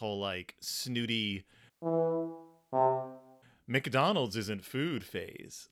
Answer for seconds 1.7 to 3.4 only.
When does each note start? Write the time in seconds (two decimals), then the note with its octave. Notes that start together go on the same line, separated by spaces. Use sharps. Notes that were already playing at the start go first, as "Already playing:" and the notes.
1.83 E3
2.73 C3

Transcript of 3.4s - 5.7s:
McDonald's isn't food phase.